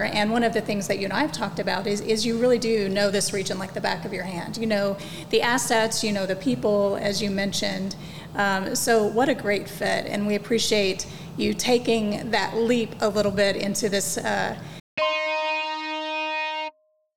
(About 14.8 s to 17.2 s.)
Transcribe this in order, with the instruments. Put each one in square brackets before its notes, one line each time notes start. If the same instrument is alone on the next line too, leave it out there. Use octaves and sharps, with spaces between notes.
[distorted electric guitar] D#4 [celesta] D#5 C6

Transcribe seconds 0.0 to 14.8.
And one of the things that you and I have talked about is, is you really do know this region like the back of your hand. You know the assets, you know the people, as you mentioned. Um, so, what a great fit, and we appreciate you taking that leap a little bit into this uh,